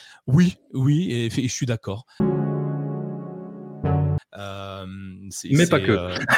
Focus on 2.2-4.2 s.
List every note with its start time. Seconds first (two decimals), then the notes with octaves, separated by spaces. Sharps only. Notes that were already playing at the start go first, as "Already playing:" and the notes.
Already playing: D3 F3 G#3 C#4 F#4
3.84 F#2 D3 F#3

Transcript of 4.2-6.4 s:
mais, pas que.